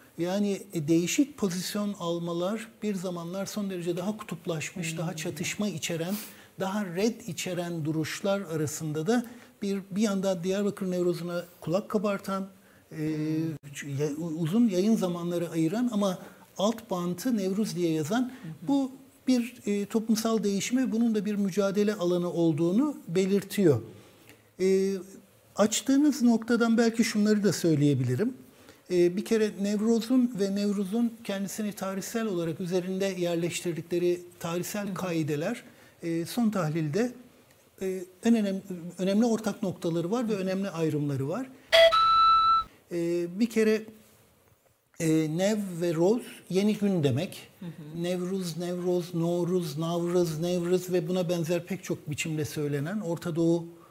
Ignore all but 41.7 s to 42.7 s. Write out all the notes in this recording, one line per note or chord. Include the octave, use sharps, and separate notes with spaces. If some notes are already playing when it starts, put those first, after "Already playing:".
E5
E6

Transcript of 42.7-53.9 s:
E, bir kere e, Nev ve Roz yeni gün demek. Nevruz, Nevroz, Novruz, Navrız, Nevruz ve buna benzer pek çok biçimde söylenen Orta Doğu